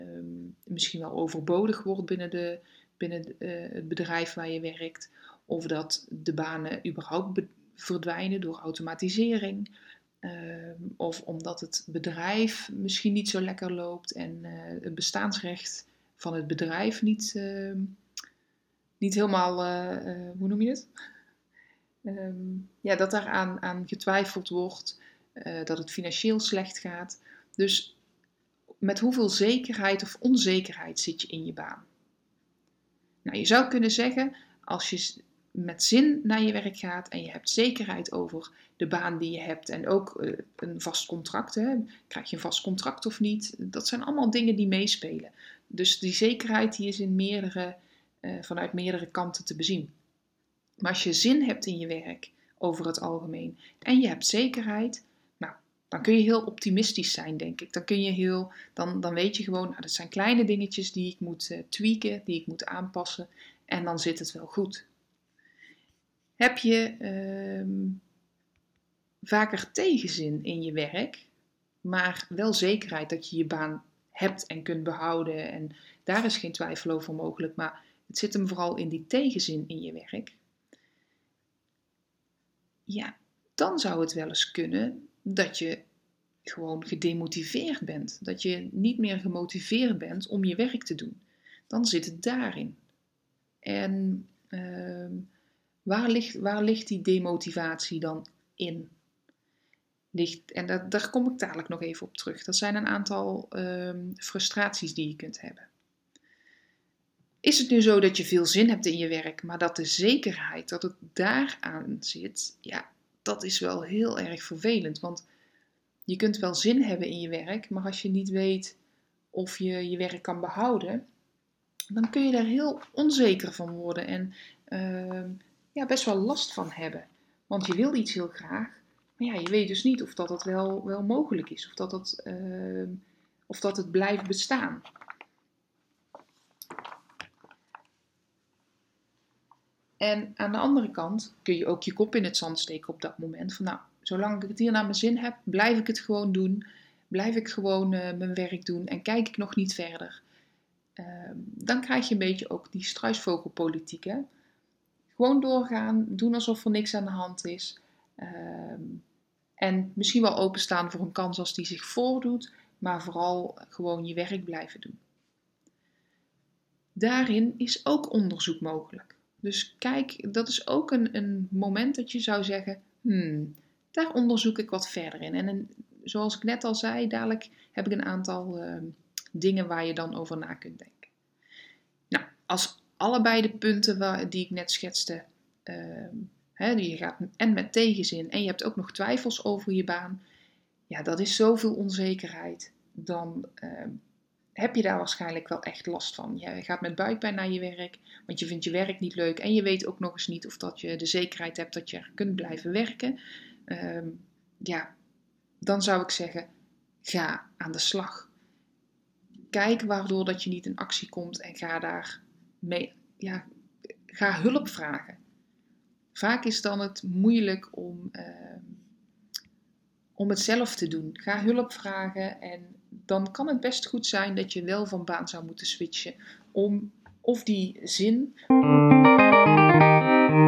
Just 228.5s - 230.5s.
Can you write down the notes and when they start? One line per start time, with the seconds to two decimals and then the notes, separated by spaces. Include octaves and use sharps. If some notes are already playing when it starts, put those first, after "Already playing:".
Already playing: C4 A#4
228.63 D3
228.91 C4
229.05 A#4 D5
229.18 G#3 C5 D#5
229.32 A#4 D5
229.46 D#3 G#4
229.57 G4
229.69 D#3 F4
229.81 D#4 G4
230.01 C4
230.29 D#3